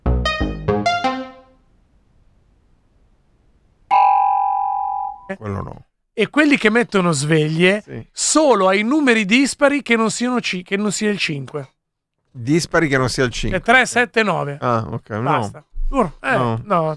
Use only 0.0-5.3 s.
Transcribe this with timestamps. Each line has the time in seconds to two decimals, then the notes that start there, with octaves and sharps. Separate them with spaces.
0.06 B1
0.25 D#5
0.40 G#1
0.68 G#2
0.86 F5
1.04 C4
3.91 G5 G#5 B5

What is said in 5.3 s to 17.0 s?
No, quello no. e quelli che mettono sveglie Sì. solo ai numeri dispari che non siano C, che non sia il 5. Dispari che non sia il 5. È 3, 7, 9. Ah, ok, no. Basta. Tu- eh, no. No.